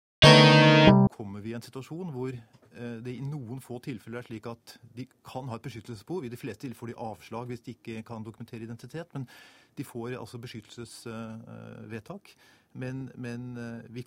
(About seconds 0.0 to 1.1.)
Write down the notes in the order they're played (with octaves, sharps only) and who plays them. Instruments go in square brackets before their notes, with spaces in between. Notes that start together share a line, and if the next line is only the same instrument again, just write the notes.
[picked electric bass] D3 [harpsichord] A3 B3 C#5 [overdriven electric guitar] D#4 A#4
[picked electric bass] C3 G3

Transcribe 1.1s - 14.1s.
kommer vi i en situasjon hvor det i noen få tilfeller er slik at de kan ha et beskyttelsesbehov. I de fleste tilfeller får de avslag hvis de ikke kan dokumentere identitet. Men de får altså beskyttelsesvedtak. Men, men vi